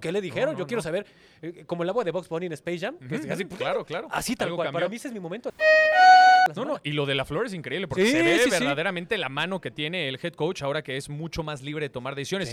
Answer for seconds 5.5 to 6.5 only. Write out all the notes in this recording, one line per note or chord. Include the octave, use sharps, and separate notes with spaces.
D#5
F#5